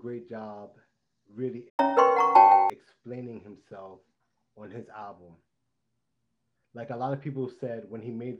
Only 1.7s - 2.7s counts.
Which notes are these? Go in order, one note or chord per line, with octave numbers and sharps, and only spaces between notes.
C#4 C#5 E5 A#5
A#4 B4 D#5 G5 C6 C#6
F#5 A#5 C#6
F#4 C#5 G5 A5 B5
G5